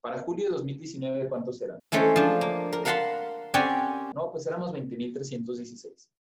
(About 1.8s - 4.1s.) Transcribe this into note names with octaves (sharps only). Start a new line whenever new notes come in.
E3 G#3 A3 C#4 C5
F3 D4
A#3
A#4
A#4 F5 F#5 A5 B5 C6
C4 C#4 G4 D5 F#5 G#5